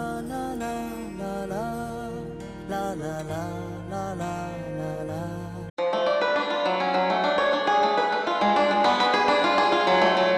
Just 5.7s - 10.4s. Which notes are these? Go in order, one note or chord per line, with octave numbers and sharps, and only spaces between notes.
F3
A3
D5
B4
D4
F4
F#3
C#4
F#3
A3
D4
C#5
D4
G#4
A3
B4
A3
F4
G#3
D4
G#3
B3
B4
G#4
D4
F4
G#4
F4
F#3
A3
F#3